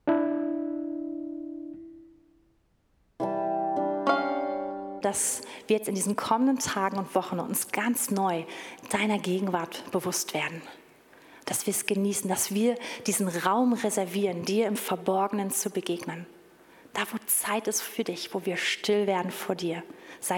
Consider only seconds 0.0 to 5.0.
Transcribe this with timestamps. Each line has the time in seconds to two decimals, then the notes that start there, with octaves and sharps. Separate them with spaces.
0.08 D4 E4
3.20 E3 G3 A5
3.76 G3 D4
4.07 C#4 F5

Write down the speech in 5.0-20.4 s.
dass wir jetzt in diesen kommenden Tagen und Wochen uns ganz neu deiner Gegenwart bewusst werden. Dass wir es genießen, dass wir diesen Raum reservieren, dir im Verborgenen zu begegnen. Da, wo Zeit ist für dich, wo wir still werden vor dir, sei